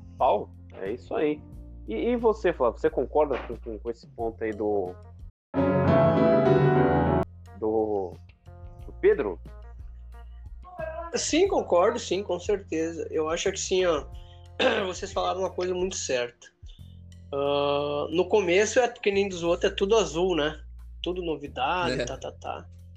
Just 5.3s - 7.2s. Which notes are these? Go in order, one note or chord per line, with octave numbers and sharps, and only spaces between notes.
F#2 C#3 F#3 C#4
G2 E3 A3 E4
C#3 G3 B3 E4
D3 G3 B3 F#4
E2 C#3 E3
F#3 A3 C#4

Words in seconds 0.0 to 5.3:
pau, é isso aí. E, e você, Flávio, você concorda com, com, com, esse ponto aí do,